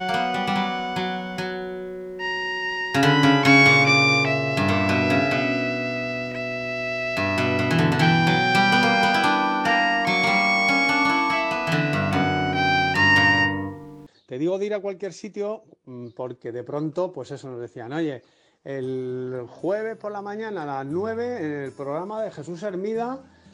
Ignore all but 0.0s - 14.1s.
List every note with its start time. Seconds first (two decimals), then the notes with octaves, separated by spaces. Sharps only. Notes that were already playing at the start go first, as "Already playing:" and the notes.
Already playing: F#3 F#5
0.09 A#3
0.14 B3
0.34 G3
0.47 G3
0.55 F#3
0.96 F#3
1.38 F#3
2.21 A#5
2.94 C#3
3.03 D3 B5
3.23 C#3
3.45 C#3 C#6
3.66 A#2
3.86 D6
4.27 E5
4.57 G2
4.68 A#2
4.89 B2
5.10 C#3
5.31 B2
6.34 E5
7.17 G2
7.38 B2
7.59 B2
7.71 E3
7.79 D3
7.92 D3
7.99 E3 G5
8.27 F#3
8.55 G3
8.72 B3
8.83 A#3
9.03 B3
9.14 E4
9.24 D4
9.65 A#3 A#5
10.07 F#3 C#6
10.23 G3 A#3
10.68 C#4
10.89 D4
11.05 D4 E4
11.30 E4 E5
11.51 B3
11.67 D3 E3
11.93 G2
12.13 F#2 F#5
12.54 G5
12.95 G2 A#5
13.16 A#2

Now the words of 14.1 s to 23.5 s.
te digo de ir a cualquier sitio mm, porque de pronto, pues eso nos decían, oye, el jueves por la mañana a las 9 en el programa de Jesús Hermida